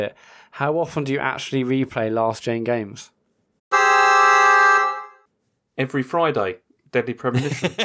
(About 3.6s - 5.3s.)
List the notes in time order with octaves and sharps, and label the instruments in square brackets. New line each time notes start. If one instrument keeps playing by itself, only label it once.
[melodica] G4 G#4 C5 E6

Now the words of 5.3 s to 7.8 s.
Every Friday. Deadly Premonition.